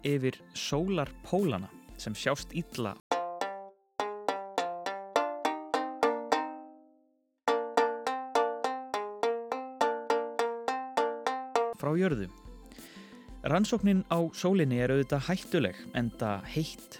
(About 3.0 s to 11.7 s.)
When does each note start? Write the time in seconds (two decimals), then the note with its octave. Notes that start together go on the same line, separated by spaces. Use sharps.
3.12 F3
3.41 G3
4.00 G#3
4.28 G3
4.58 F3
4.86 G3
5.16 D4 F4
5.45 D#4 G4
5.74 C4 D#4
6.03 A#3 D4
6.32 C4 D#4
7.48 A#3 D4
7.77 A#3 D4
8.07 C4
8.35 A#3 D4
8.64 C4
8.94 G#3
9.23 A#3
9.52 C4
9.81 A#3 D4
10.10 A#3 D4
10.39 A#3
10.68 C4
10.97 A#3 D4
11.27 C4
11.55 A#3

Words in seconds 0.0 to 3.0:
yfir sólarpólana sem sjást ítla